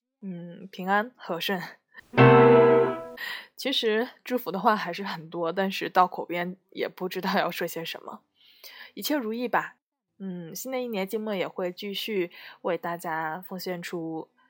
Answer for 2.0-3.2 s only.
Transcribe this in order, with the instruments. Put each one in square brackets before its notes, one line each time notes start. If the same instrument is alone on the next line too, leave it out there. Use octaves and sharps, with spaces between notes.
[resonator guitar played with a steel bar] C3 A3 F#5 [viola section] B3 E4 [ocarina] A#4